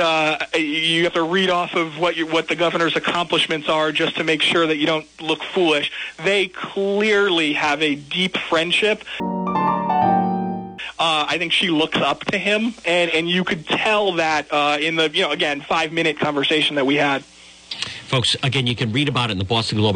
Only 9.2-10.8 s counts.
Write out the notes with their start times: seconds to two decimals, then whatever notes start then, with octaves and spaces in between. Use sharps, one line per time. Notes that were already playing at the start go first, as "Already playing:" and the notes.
Already playing: F#3 A#3 D4 A#5
9.47 D6
9.55 D3 F#3 A3 D4 A5 C6
9.67 A#5 D6
9.89 F#5 A5
10.01 A2 F#3 A#3 D#4 D#5 G5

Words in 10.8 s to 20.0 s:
Uh, I think she looks up to him, and and you could tell that uh, in the you know again five minute conversation that we had. Folks, again, you can read about it in the Boston Globe.